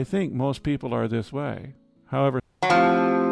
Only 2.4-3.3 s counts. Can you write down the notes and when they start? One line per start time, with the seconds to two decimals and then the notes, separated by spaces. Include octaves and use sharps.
2.63 F#3
2.69 F3 A3 C4 E4 G4